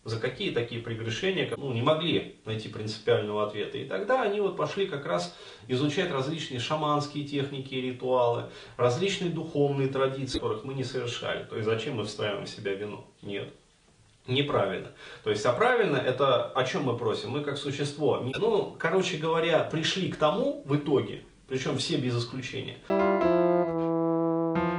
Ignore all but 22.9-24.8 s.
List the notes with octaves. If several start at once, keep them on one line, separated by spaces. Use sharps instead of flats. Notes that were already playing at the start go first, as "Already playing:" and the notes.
Already playing: G3 E4
F4
F3 E4
E3
F3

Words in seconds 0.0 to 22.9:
За какие такие прегрешения ну, не могли найти принципиального ответа. И тогда они вот пошли как раз изучать различные шаманские техники и ритуалы, различные духовные традиции, которых мы не совершали. То есть зачем мы вставим в себя вину? Нет. Неправильно. То есть, а правильно это о чем мы просим? Мы как существо, ну, короче говоря, пришли к тому в итоге, причем все без исключения,